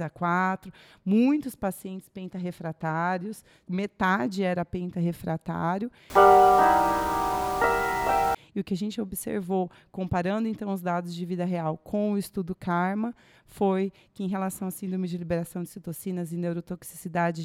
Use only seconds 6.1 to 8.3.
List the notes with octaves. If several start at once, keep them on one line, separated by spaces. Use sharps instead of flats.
G3 A#4 F#5
D#4 E4
A#4 E5
E5 G5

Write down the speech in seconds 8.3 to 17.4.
e o que a gente observou, comparando então os dados de vida real com o estudo Karma, foi que em relação à síndrome de liberação de citocinas e neurotoxicidade, a